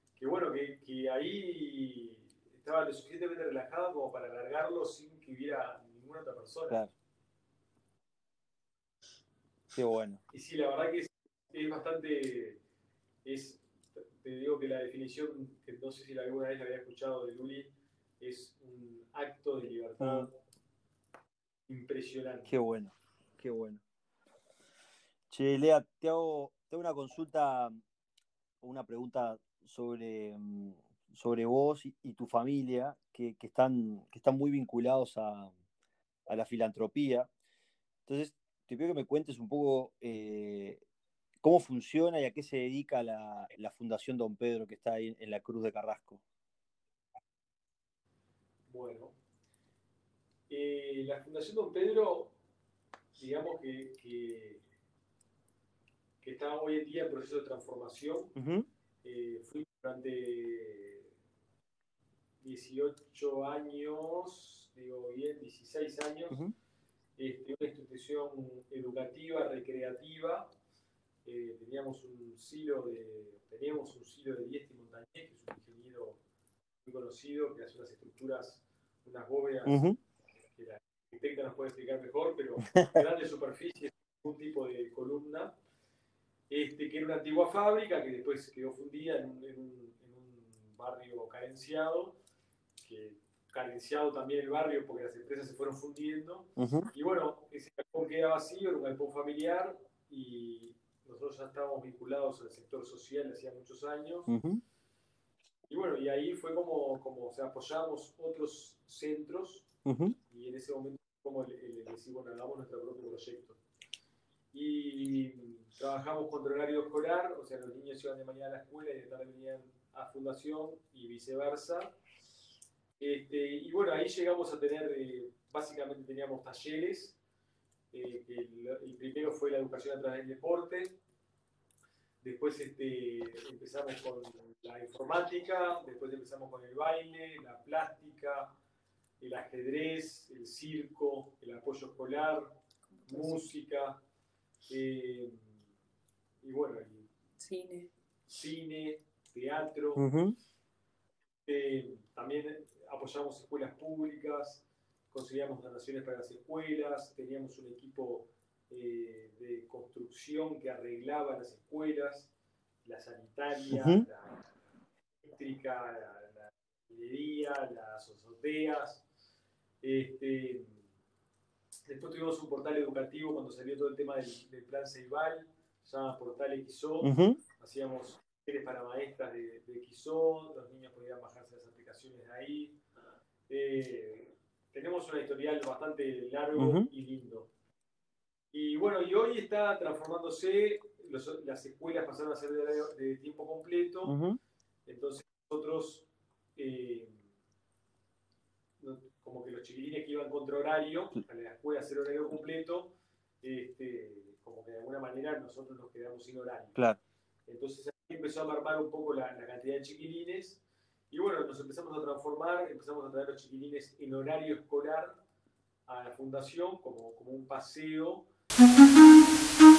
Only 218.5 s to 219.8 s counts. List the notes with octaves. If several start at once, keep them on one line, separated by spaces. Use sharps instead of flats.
B3
C#4
D#4
D#4